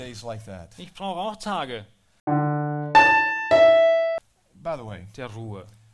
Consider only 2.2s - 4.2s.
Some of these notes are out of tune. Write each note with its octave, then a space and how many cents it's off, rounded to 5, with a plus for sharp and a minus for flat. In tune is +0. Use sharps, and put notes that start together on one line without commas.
D3 +15
A5 +10
E5 +0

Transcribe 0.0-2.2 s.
Ich brauche auch Tage